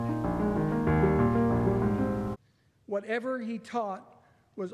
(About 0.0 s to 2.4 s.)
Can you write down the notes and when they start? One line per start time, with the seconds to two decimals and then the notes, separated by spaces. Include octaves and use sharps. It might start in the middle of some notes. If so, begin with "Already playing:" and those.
Already playing: A#2
0.09 D#4
0.24 A#1
0.40 G#3
0.56 D#3
0.72 A#3
0.87 D#2
1.03 G3
1.19 A#2
1.35 A#3
1.50 A#1
1.66 G3
1.82 G#2
1.98 C4